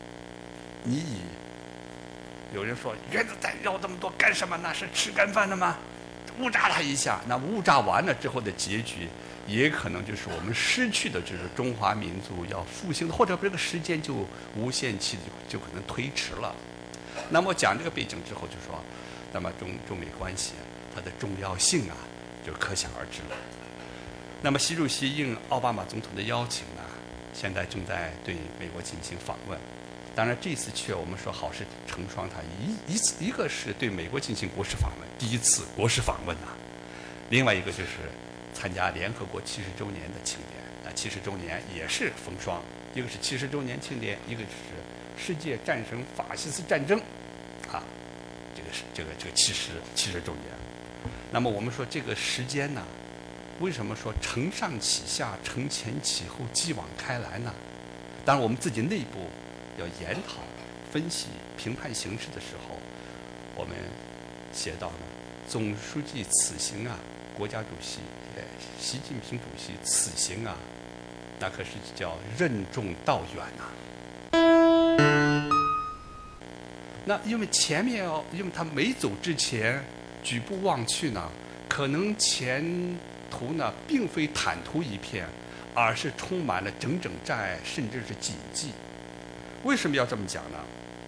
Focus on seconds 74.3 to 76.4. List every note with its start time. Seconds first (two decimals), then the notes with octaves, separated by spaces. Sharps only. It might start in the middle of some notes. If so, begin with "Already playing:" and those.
74.33 E4
74.98 D3
75.51 D#6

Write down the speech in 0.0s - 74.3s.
你以有人说原子弹要这么多干什么那？是吃干饭的吗？误炸他一下，那误炸完了之后的结局，也可能就是我们失去的就是中华民族要复兴的，或者这个时间就无限期的就可能推迟了。那么讲这个背景之后，就说，那么中中美关系它的重要性啊，就可想而知了。那么习主席应奥巴马总统的邀请呢，现在正在对美国进行访问。当然这次去，我们说好事成双，他一一次一个是对美国进行国事访问，第一次国事访问呐；另外一个就是参加联合国七十周年的庆典。那七十周年也是风霜，一个是七十周年庆典，一个就是。世界战胜法西斯战争，啊，这个是这个这个七十七十周年。那么我们说这个时间呢，为什么说承上启下、承前启后、继往开来呢？当然，我们自己内部要研讨、分析、评判形势的时候，我们写到呢，总书记此行啊，国家主席习近平主席此行啊，那可是叫任重道远呐。